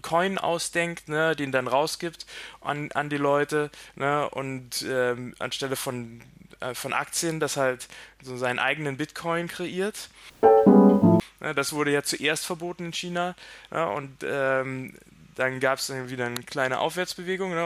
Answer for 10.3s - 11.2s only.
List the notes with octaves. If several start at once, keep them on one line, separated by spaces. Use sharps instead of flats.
A4 C#5 G5
G3 G#3 B3 C#4
A2 F3 E4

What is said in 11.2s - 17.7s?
Ne, das wurde ja zuerst verboten in China, ja, und ähm, dann gab es wieder eine kleine Aufwärtsbewegung ne?